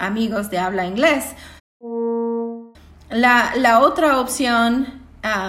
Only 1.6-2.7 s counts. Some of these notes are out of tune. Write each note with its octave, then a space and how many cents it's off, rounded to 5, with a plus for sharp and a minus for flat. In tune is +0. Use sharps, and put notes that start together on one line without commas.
A#3 -10